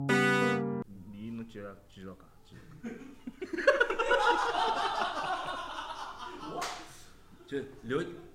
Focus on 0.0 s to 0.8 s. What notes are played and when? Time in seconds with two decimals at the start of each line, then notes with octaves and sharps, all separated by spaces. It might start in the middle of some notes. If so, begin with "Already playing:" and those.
Already playing: C#3
0.09 G3 B3
0.42 A#3